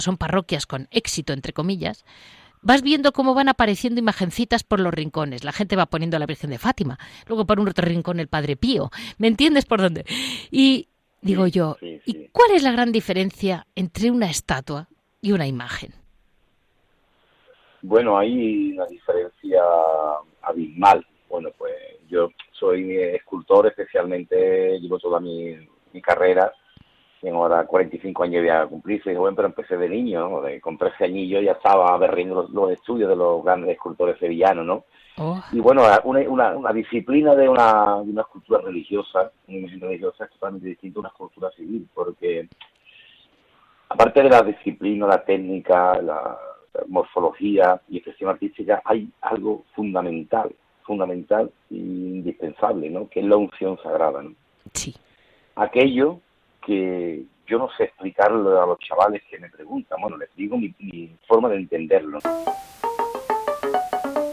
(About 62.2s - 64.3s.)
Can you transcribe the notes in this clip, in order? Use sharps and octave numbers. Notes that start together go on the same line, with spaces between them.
E4
G5
A#4
A#4
C5
A4
D5
C#3
F#5
F#5
C#4
D4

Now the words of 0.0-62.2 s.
son parroquias con éxito, entre comillas, vas viendo cómo van apareciendo imagencitas por los rincones. La gente va poniendo a la Virgen de Fátima, luego por un otro rincón el Padre Pío. ¿Me entiendes por dónde? Y digo yo, ¿y cuál es la gran diferencia entre una estatua y una imagen? Bueno, hay una diferencia abismal. Bueno, pues yo soy escultor, especialmente llevo toda mi, carrera. Tengo ahora 45 años ya a cumplirse, bueno, pero empecé de niño, con 13 añillos ya estaba berriendo los, estudios de los grandes escultores sevillanos, ¿no? Oh. Y bueno, una, una, disciplina de una, de una escultura religiosa, una imagen religiosa es totalmente distinta a una escultura civil, porque aparte de la disciplina, la técnica, la, morfología y expresión artística hay algo fundamental, fundamental e indispensable, ¿no? Que es la unción sagrada, ¿no? Sí. Aquello que yo no sé explicarlo a los chavales que me preguntan, bueno, les digo mi, forma de entenderlo,